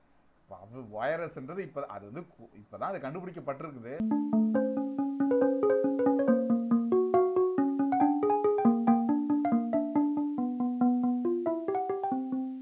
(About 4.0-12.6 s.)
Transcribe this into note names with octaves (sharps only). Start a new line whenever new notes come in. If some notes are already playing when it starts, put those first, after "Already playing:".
Already playing: A3
D4
A3
C#4 C5
C#4
C#4
C#4
B4
C#4 C5
G#4
C5
C#4
B4
C#4
C#5
A#3 C5
A#3
A#3
F#4
F#4 F5
F#4
C#4
C#4
F#5
D4 G5
G#4
G#5
G#4
G5
A#3
A#3 G5
D4
D4
F5
A#3
D4 E5
D4
D4
B3
B3
B3
B3
F4
E4 E5
G4
F#5
G4
G5
C4
C4